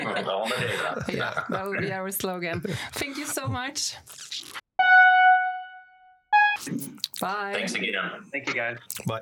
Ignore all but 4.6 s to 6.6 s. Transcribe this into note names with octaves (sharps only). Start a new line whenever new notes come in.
F#5
G#5